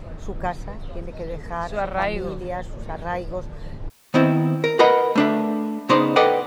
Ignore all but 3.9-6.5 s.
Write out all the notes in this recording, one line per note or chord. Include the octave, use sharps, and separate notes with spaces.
D#3 B3 C4 E4
A#4
A#4 B4 D#5 F#5 B5
A3 D4 E5
C#3 B3 D#4 C5 D5 C6
A4 B4 D5 D#5 F#5 G5